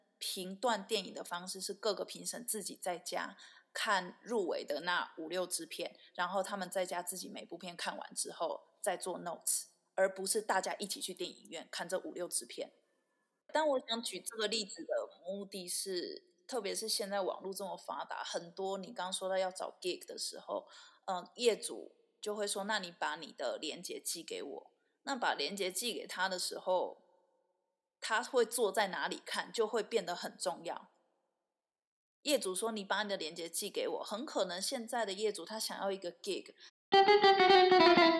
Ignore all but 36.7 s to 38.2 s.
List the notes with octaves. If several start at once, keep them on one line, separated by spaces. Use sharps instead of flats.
G4
G#4
G4
F#4
G4
F#4
F#4
E4
F4
F4
E4